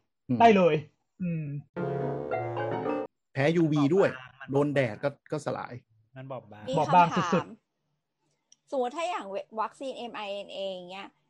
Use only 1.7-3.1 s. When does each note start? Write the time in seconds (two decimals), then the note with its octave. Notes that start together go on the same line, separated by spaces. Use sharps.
1.76 D2 C#3 F3
2.00 B3 D#4
2.31 A#2 B4 E5 F#5
2.57 D3 C5 C#5 G#5 B5
2.71 G#1 F#5 A#5
2.85 A#3 C4 D4 A4 A#5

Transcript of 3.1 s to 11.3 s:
แพ้ UV ด้วย โดนแดดก็ก็สลายมันบอบบางมีบอกบ้างคำถาสุดมสมมติถ้าอย่าง วัคซีน mRNA เงี้ย